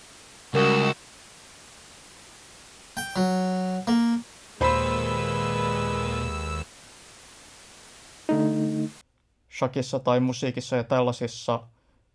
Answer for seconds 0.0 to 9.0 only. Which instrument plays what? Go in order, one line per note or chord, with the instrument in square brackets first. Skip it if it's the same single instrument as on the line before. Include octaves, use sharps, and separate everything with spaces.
[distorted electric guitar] C#2 [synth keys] G3 A#4 D#6 [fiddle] F#4 E6
[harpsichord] G5
F#3
A#3
[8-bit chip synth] D#2 E6 [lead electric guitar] A#2 [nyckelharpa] G#3 B4 [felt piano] C5 B5
[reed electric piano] D3 A3 D#4